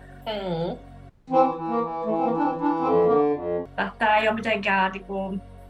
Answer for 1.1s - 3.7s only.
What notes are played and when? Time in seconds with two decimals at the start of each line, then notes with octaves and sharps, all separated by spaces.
1.30 E3 C4
1.55 E3
1.68 A#3
1.81 E3
2.04 E3 A3
2.18 C4
2.23 A#3
2.30 E3
2.37 D4
2.43 C4
2.55 E3
2.61 D4
2.80 F2 C4
3.05 D3 A#3
3.30 F2